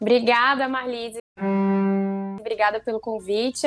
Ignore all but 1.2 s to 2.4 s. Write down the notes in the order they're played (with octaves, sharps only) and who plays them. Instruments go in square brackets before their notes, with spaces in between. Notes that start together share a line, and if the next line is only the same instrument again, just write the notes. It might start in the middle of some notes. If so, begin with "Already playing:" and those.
[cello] G3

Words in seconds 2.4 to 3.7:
Obrigada pelo convite.